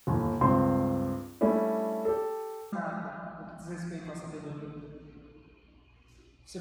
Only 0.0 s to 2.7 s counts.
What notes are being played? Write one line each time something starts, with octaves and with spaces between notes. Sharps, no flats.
G1 D#2
C#2 G2 C4 C6
G3 A3 C#4 D4 E4
G4 A4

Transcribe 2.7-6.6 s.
nada no que diz respeito à sabedoria. Você